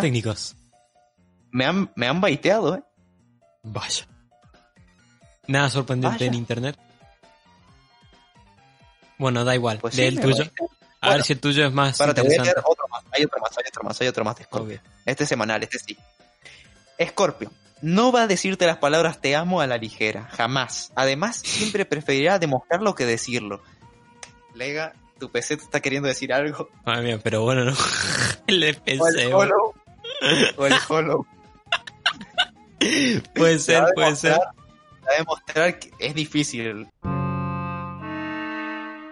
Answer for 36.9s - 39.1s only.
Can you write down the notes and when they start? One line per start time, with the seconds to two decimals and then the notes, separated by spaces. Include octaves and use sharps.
37.04 F#2 C#3 F3
38.02 A3 D#4